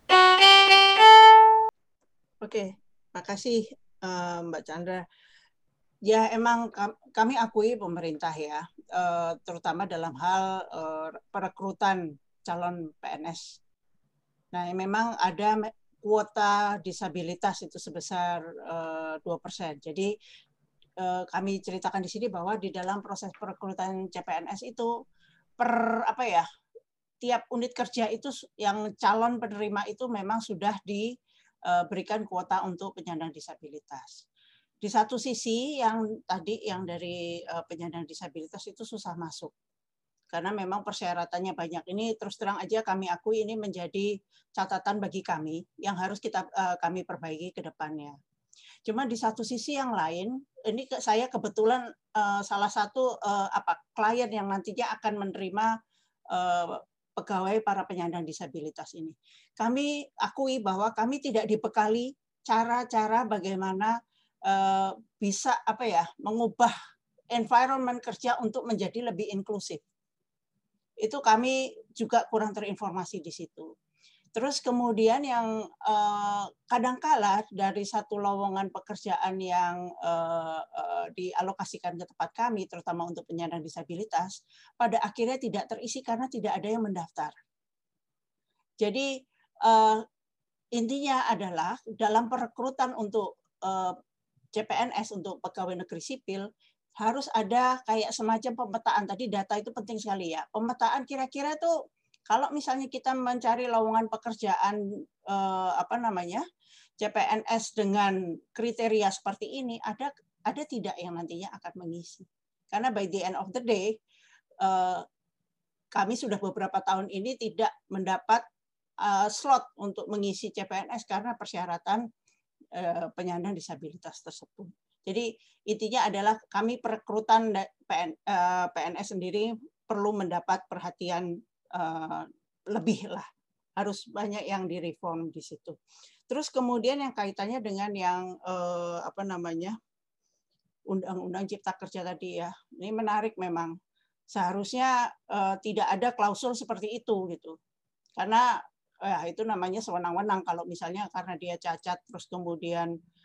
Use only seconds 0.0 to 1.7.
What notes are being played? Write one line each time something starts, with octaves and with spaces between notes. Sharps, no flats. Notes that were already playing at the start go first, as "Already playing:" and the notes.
F#4
G4
G4
A4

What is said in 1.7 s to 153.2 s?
Oke, makasih eh, Mbak Chandra. Ya, emang kami akui pemerintah ya, eh, terutama dalam hal perekrutan calon PNS. Nah, memang ada kuota disabilitas itu sebesar 2%. Jadi Eh, kami ceritakan di sini bahwa di dalam proses perekrutan CPNS itu per apa ya tiap unit kerja itu yang calon penerima itu memang sudah diberikan kuota untuk penyandang disabilitas. Di satu sisi yang tadi yang dari eh, penyandang disabilitas itu susah masuk karena memang persyaratannya banyak. Ini terus terang aja kami akui ini menjadi catatan bagi kami yang harus kita eh, kami perbaiki ke depannya. Cuma di satu sisi yang lain, ini saya kebetulan uh, salah satu uh, apa klien yang nantinya akan menerima uh, pegawai para penyandang disabilitas ini. Kami akui bahwa kami tidak dibekali cara-cara bagaimana bisa apa ya mengubah environment kerja untuk menjadi lebih inklusif. Itu kami juga kurang terinformasi di situ. Terus kemudian yang eh, kadangkala dari satu lowongan pekerjaan yang eh, eh, dialokasikan ke tempat kami, terutama untuk penyandang disabilitas, pada akhirnya tidak terisi karena tidak ada yang mendaftar. Jadi intinya adalah dalam perekrutan untuk CPNS untuk pegawai negeri sipil harus ada kayak semacam pemetaan tadi data itu penting sekali ya. Pemetaan kira-kira tuh kalau misalnya kita mencari lowongan pekerjaan eh, apa namanya CPNS dengan kriteria seperti ini, ada ada tidak yang nantinya akan mengisi? Karena by the end of the day, eh, kami sudah beberapa tahun ini tidak mendapat eh, slot untuk mengisi CPNS karena persyaratan eh, penyandang disabilitas tersebut. Jadi intinya adalah kami perekrutan PNS eh, sendiri perlu mendapat perhatian Eh, lebih lah harus banyak yang direform di situ. Terus kemudian yang kaitannya dengan yang uh, apa namanya undang-undang cipta kerja tadi ya, ini menarik memang. Seharusnya uh, tidak ada klausul seperti itu gitu, karena ya itu namanya sewenang-wenang kalau misalnya karena dia cacat terus kemudian